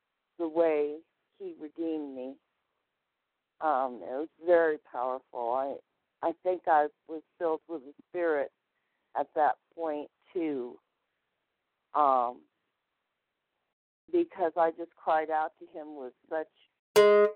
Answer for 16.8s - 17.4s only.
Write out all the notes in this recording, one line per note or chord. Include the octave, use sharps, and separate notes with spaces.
G#3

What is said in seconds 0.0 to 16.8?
the way he redeemed me. Um, it was very powerful. I I think I was filled with the spirit at that point too. Um because I just cried out to him with such